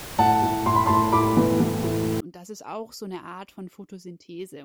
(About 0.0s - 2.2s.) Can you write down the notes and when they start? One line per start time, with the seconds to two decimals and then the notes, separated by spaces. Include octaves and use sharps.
0.18 A2 F#5 A5
0.42 A2
0.66 A2 C6
0.76 B5
0.86 A2 A5 C6
1.12 A2 B5 D6
1.37 E3
1.60 E3
1.84 A2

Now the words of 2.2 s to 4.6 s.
Und das ist auch so eine Art von Photosynthese.